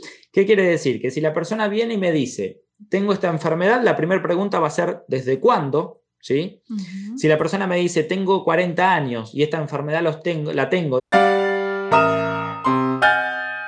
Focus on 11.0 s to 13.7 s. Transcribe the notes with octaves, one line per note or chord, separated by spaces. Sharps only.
G3 D5 F5 F#5 A6
A1 A#4 E5 D#6 E7
C3 C6
D#5 F#5 G#5 F6 G6 A6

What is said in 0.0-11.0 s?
¿Qué quiere decir? Que si la persona viene y me dice, tengo esta enfermedad, la primera pregunta va a ser, ¿desde cuándo? ¿Sí? Si la persona me dice, tengo 40 años y esta enfermedad los tengo, la tengo